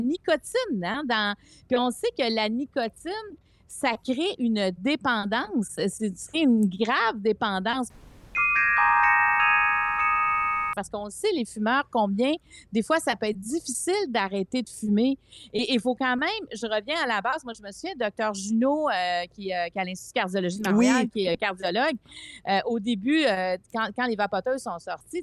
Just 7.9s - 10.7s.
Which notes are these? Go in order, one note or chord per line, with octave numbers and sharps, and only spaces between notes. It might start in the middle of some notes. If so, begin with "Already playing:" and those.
D6 F6 C7 D#7
G6 G#6 A#6 C7 D7 E7
G#5 A#5 C6 D6 D#6 G6
A#6 C#7 E7
D#6 E6 G#6 D#7 F7
D#6 C#7 E7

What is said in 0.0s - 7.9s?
nicotine hein, dans. Puis on sait que la nicotine ça crée une dépendance. C'est une grave dépendance